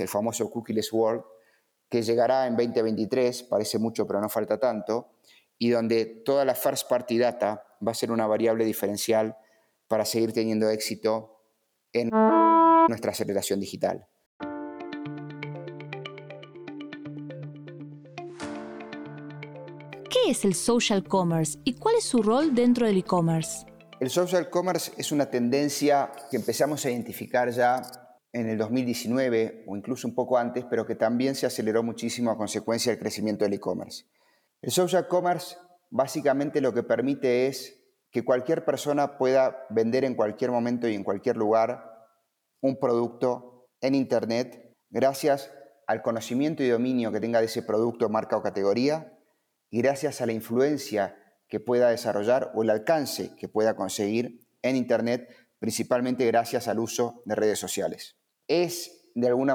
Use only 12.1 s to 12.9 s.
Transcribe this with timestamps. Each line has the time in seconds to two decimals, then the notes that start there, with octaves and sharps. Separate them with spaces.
12.12 A3
12.30 E4